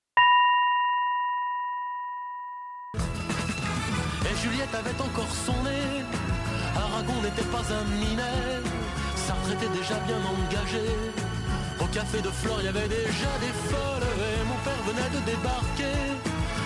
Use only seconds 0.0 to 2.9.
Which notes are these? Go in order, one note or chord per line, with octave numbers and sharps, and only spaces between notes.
B5 A#6 F7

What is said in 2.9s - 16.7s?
Et Juliette avait encore son nez, Aragon n'était pas un minet, Sartre était déjà bien engagé. Au café de Flore, il y avait déjà des folles, et mon père venait de débarquer.